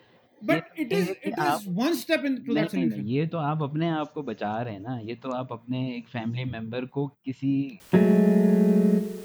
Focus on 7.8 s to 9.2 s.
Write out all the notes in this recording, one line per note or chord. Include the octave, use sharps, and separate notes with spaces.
F#3 G#3 A3